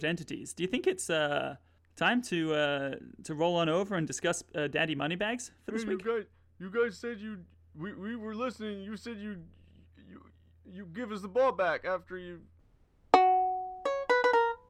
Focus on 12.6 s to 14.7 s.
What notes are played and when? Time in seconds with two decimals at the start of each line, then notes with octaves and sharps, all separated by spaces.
13.14 F#4
13.85 C#5
14.10 B4
14.24 B4
14.33 A#4